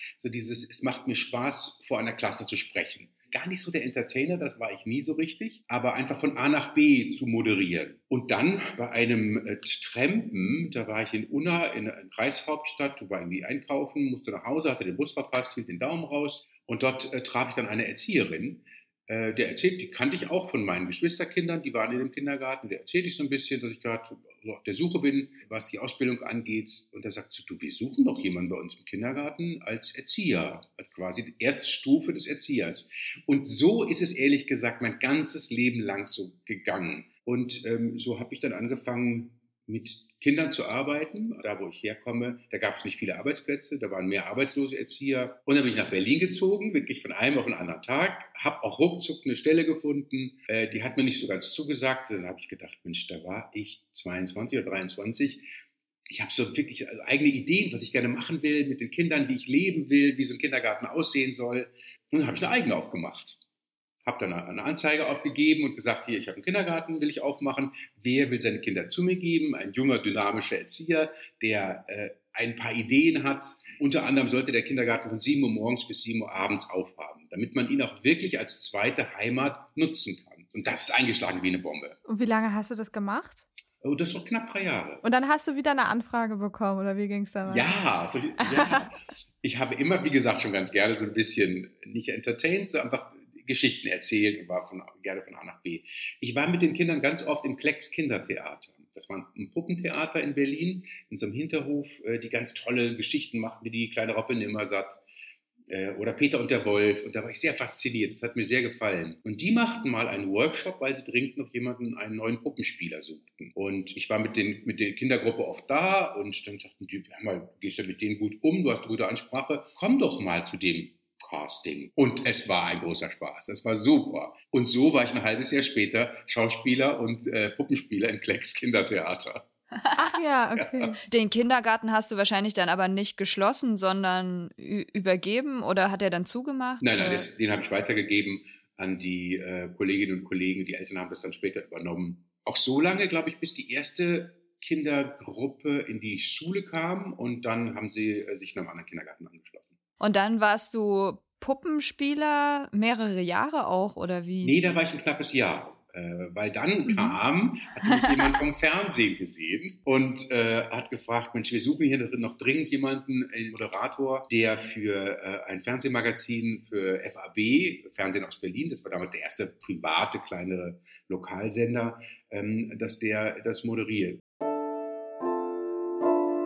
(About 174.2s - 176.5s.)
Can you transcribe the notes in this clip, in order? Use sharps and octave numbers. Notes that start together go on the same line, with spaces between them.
D4 A4 E5
C4 F4 A4
D4 F4 B4 E5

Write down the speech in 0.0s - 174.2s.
so dieses, es macht mir Spaß, vor einer Klasse zu sprechen. Gar nicht so der Entertainer, das war ich nie so richtig, aber einfach von A nach B zu moderieren. Und dann bei einem äh, Trampen, da war ich in Unna, in der Kreishauptstadt, war irgendwie einkaufen, musste nach Hause, hatte den Bus verpasst, hielt den Daumen raus und dort äh, traf ich dann eine Erzieherin, äh, der erzählt, die kannte ich auch von meinen Geschwisterkindern, die waren in dem Kindergarten, der erzählte ich so ein bisschen, dass ich gerade so auf der Suche bin, was die Ausbildung angeht. Und da sagt sie, du, wir suchen noch jemanden bei uns im Kindergarten als Erzieher, als quasi die erste Stufe des Erziehers. Und so ist es ehrlich gesagt mein ganzes Leben lang so gegangen. Und ähm, so habe ich dann angefangen, mit Kindern zu arbeiten. Da, wo ich herkomme, da gab es nicht viele Arbeitsplätze, da waren mehr arbeitslose Erzieher. Und dann bin ich nach Berlin gezogen, wirklich von einem auf den anderen Tag, habe auch ruckzuck eine Stelle gefunden. Äh, die hat mir nicht so ganz zugesagt. Dann habe ich gedacht, Mensch, da war ich 22 oder 23. Ich habe so wirklich eigene Ideen, was ich gerne machen will mit den Kindern, wie ich leben will, wie so ein Kindergarten aussehen soll. Und dann habe ich eine eigene aufgemacht habe dann eine Anzeige aufgegeben und gesagt, hier, ich habe einen Kindergarten, will ich aufmachen. Wer will seine Kinder zu mir geben? Ein junger, dynamischer Erzieher, der äh, ein paar Ideen hat. Unter anderem sollte der Kindergarten von 7 Uhr morgens bis 7 Uhr abends aufhaben, damit man ihn auch wirklich als zweite Heimat nutzen kann. Und das ist eingeschlagen wie eine Bombe. Und wie lange hast du das gemacht? Oh, das ist doch knapp drei Jahre. Und dann hast du wieder eine Anfrage bekommen, oder wie ging's da weiter? Ja, so, ja, ich habe immer, wie gesagt, schon ganz gerne so ein bisschen nicht entertained, so einfach Geschichten erzählt und war von, gerne von A nach B. Ich war mit den Kindern ganz oft im Klecks Kindertheater. Das war ein Puppentheater in Berlin, in so einem Hinterhof, äh, die ganz tolle Geschichten machten, wie die kleine Robbe Nimmersatt äh, oder Peter und der Wolf. Und da war ich sehr fasziniert. Das hat mir sehr gefallen. Und die machten mal einen Workshop, weil sie dringend noch jemanden, einen neuen Puppenspieler suchten. Und ich war mit, den, mit der Kindergruppe oft da und dann sagten die, hör mal, du gehst ja mit denen gut um, du hast eine gute Ansprache, komm doch mal zu dem Casting. Und es war ein großer Spaß. Es war super. Und so war ich ein halbes Jahr später Schauspieler und äh, Puppenspieler im Klecks Kindertheater. Ach ja, okay. Den Kindergarten hast du wahrscheinlich dann aber nicht geschlossen, sondern übergeben oder hat er dann zugemacht? Nein, nein, das, den habe ich weitergegeben an die äh, Kolleginnen und Kollegen. Die Eltern haben das dann später übernommen. Auch so lange, glaube ich, bis die erste Kindergruppe in die Schule kam und dann haben sie äh, sich einem anderen Kindergarten angeschlossen. Und dann warst du Puppenspieler mehrere Jahre auch oder wie? Nee, da war ich ein knappes Jahr. Äh, weil dann mhm. kam, hat mich jemand vom Fernsehen gesehen und äh, hat gefragt, Mensch, wir suchen hier noch dringend jemanden, einen Moderator, der für äh, ein Fernsehmagazin für FAB, Fernsehen aus Berlin, das war damals der erste private kleinere Lokalsender, ähm, dass der das moderiert.